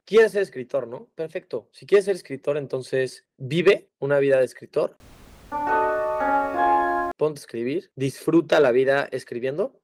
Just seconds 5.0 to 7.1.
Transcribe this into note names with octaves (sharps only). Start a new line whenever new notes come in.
D4
F#4 A4 D#5
C#4
F4 G#5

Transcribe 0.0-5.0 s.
¿Quieres ser escritor, no? Perfecto. Si quieres ser escritor, entonces vive una vida de escritor,